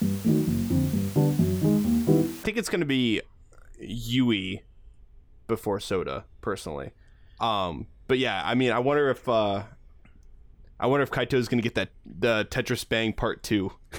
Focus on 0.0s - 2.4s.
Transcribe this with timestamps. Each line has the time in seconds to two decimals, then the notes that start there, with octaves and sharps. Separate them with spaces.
0.01 G2
0.24 D#3 F#3 A3
0.47 F#1
0.70 F2 D3
0.93 G2
1.16 D3 G3 B3 D4
1.39 F#2
1.61 D#3 G#3
1.84 D#2
2.07 D#3 G3 B3 E4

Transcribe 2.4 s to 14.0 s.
think it's going to be Yui before Soda, personally. Um, but yeah, I mean, I wonder if uh, I wonder if Kaito's going to get that the Tetris Bang Part Two,